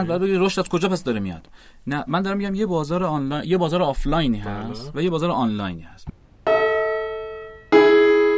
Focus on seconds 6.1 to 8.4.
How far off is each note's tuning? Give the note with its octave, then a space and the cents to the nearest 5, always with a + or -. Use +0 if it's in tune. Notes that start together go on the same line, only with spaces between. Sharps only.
A4 +0 D#5 +45
E4 -5 G#4 +0